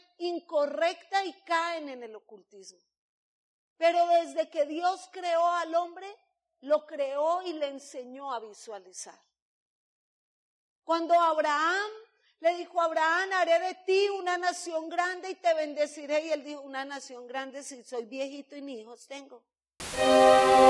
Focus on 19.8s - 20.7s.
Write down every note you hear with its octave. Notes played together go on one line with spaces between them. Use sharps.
C4 G4 D#5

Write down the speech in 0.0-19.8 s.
incorrecta y caen en el ocultismo. Pero desde que Dios creó al hombre, lo creó y le enseñó a visualizar. Cuando Abraham le dijo Abraham, haré de ti una nación grande y te bendeciré. Y él dijo, una nación grande si soy viejito y ni hijos tengo.